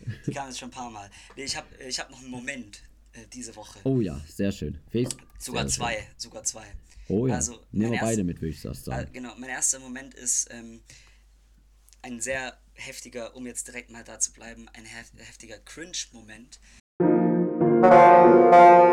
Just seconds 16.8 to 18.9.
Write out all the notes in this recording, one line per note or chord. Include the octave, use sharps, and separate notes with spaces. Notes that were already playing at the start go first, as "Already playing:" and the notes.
F3 A#3 D#4
D#3 A#3 F4
F#3
F3
F#3 B3 F4 A#4
F3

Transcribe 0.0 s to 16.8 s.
die kam jetzt schon ein paar Mal. Nee, ich habe ich hab noch einen Moment äh, diese Woche. Oh ja, sehr schön. Felix, sogar sehr zwei, schön. sogar zwei. Oh ja, also, nehmen wir beide mit, würde ich sagen. Äh, genau, mein erster Moment ist ähm, ein sehr heftiger, um jetzt direkt mal da zu bleiben, ein heftiger Cringe-Moment.